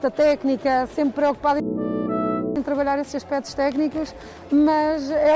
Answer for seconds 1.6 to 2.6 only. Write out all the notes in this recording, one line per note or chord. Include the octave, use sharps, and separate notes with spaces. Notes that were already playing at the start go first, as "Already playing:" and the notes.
Already playing: B1 A2 A3
D5
E5